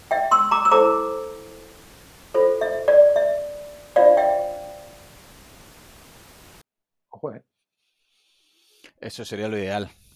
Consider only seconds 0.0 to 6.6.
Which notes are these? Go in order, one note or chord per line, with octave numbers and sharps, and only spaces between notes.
E5 G5
C6 E6
A#5 D6
E6
E4 A4 C5 A#5 D6
F4 A4 C5
E5
D5
E5
D4 F4 C5 D5 F5
E5 G5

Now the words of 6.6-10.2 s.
Ojo, ¿eh? Eso sería lo ideal.